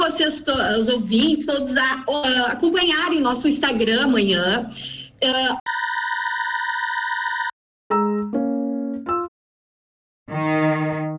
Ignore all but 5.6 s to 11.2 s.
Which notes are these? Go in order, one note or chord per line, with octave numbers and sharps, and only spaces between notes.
A#5 B5 F#6 G6 A6 A#6
G#3 A#5 E6
A#3 C#4
F4 E6
D#3